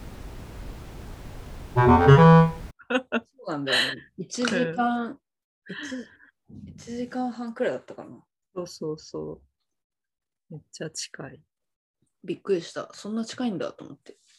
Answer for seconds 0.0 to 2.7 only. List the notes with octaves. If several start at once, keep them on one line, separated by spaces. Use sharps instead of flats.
B2
E2
F2
C#3
E3